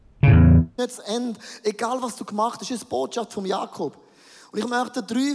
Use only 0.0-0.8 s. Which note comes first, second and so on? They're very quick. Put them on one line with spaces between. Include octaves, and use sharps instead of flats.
C#3 A2 E2